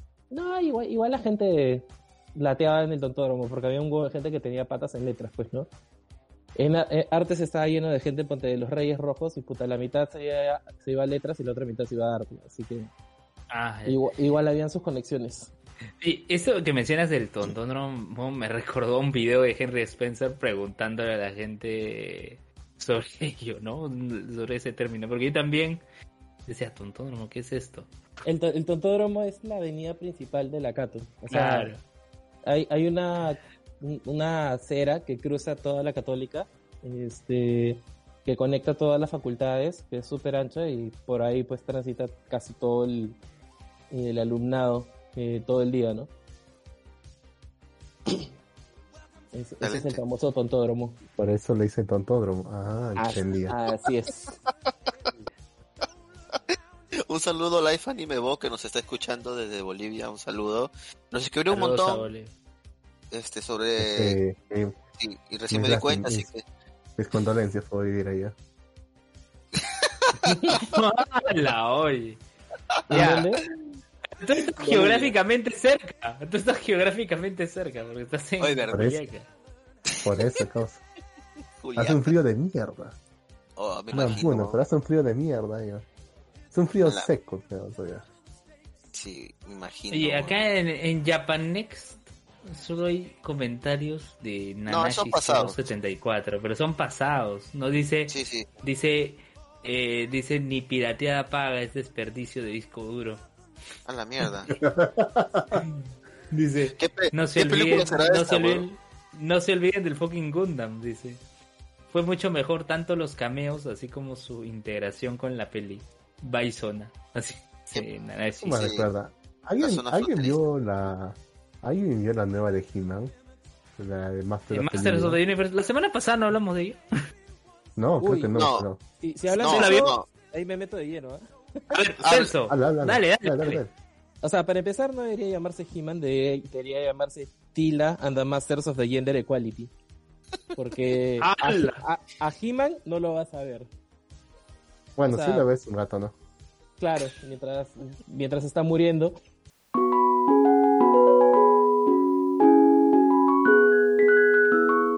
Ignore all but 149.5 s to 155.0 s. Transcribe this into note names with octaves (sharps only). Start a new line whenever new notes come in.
B3 F#4 C#6
B5
C#4 G#4 G#5
F#5
G#5
B3 F#4 B5
B4
C#5
G#5
B3 G#4 B5
C#4 F#4
C#4 E4 G#4 G#5
C#4 F#4 G#5
B5
C#6
B3 G#4 F#6
G#6
B3 G#4 B6
F#6
G#6
F#6
F#6
B3 E4 G#4 E6
C#6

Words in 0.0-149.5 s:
No, igual, igual la gente lateaba en el tontódromo, porque había un huevo de gente que tenía patas en letras, pues, ¿no? En, eh, Artes estaba lleno de gente, ponte de los Reyes Rojos, y puta, la mitad se iba, se iba a letras y la otra mitad se iba a arte, así que... Ah, igual, habían sus conexiones. Y eso que mencionas del tontódromo me recordó un video de Henry Spencer preguntándole a la gente sobre ello, ¿no? Sobre ese término, porque yo también decía, tontódromo, ¿qué es esto? El, el tontódromo es la avenida principal de la Cato. O sea, claro hay, hay una, una acera que cruza toda la católica, este, que conecta todas las facultades, que es súper ancha y por ahí pues transita casi todo el, el alumnado eh, todo el día, ¿no? ese es el famoso tontódromo. Por eso le dicen tontódromo. Ah, entendía. Así es. un saludo a Life Anime Bo que nos está escuchando desde Bolivia. Un saludo. Nos escribió un montón. Este, sobre. Este, sí, y recién me di cuenta, así que. Mis condolencias por vivir allá. La hoy. Ya. Tú estás geográficamente cerca. Tú estás geográficamente cerca porque estás en Oiga, por, eso, por eso, causa. Hace un frío de mierda. Oh, me no, bueno, pero hace un frío de mierda. Ya. Es un frío seco, creo, todavía. Sí, me imagino. Y acá en, en Japan Next solo hay comentarios de Nanashi no, 74, pero son pasados. No dice, dice, eh, dice ni pirateada paga, es desperdicio de disco duro. A la mierda. dice, no se olviden, no, se olviden no se olviden del fucking Gundam, dice. Fue mucho mejor tanto los cameos así como su integración con la peli. Baizona. Así. Sí, me recuerda. ¿Alguien, ¿alguien vio la, ¿Alguien vio la nueva de He-Man? La de Master of the Universe. La semana pasada no hablamos de ella. No, creo que no. no. Si, si hablan de la no. ahí me meto de lleno. ¿eh? A ver, Celso. Dale, dale, dale, O sea, para empezar, no debería llamarse He-Man, debería llamarse Tila and the Masters of the Gender Equality. Porque a, a, He-Man no lo vas a ver. Bueno, sí lo ves un rato, ¿no? Claro, mientras, mientras está muriendo,